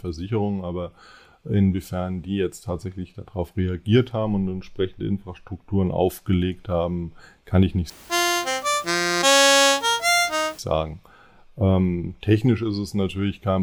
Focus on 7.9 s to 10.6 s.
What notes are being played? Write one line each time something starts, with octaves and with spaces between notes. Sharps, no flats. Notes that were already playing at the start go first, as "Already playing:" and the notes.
F4
C4
D5
F3
C#4
A#4
F5
D#4